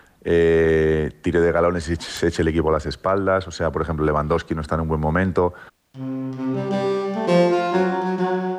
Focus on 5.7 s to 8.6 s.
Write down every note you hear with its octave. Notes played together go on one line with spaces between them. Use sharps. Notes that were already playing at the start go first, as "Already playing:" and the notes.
C3
C3
G3
G3
A3
F3
F4
F#3
F#3
F#3